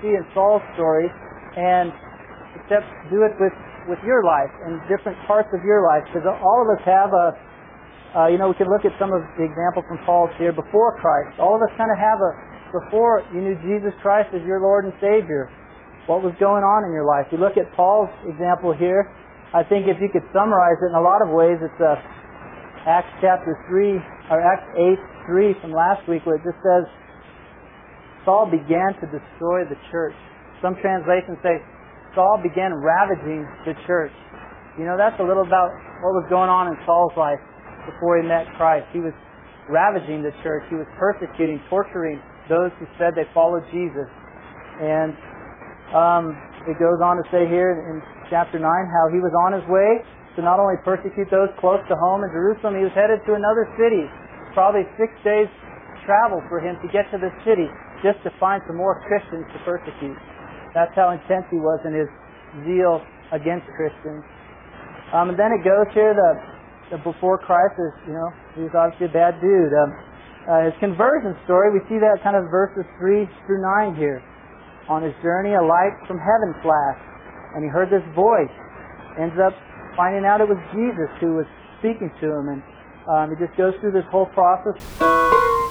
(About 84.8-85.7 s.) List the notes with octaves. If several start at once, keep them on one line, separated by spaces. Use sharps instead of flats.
E4 B4 C#6
A#4 C6